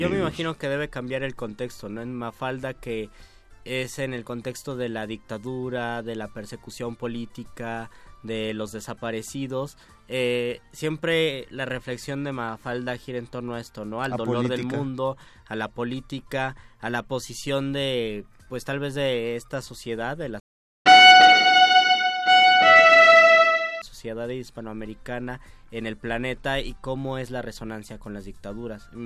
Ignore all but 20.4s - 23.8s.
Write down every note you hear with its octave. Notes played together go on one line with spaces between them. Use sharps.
F#5
F#5
F#5
E5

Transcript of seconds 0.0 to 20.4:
yo me imagino que debe cambiar el contexto, ¿no? En Mafalda que es en el contexto de la dictadura, de la persecución política, de los desaparecidos. Eh, siempre la reflexión de Mafalda gira en torno a esto, ¿no? Al La dolor del mundo, a la política, a la posición de, pues tal vez de esta sociedad, de la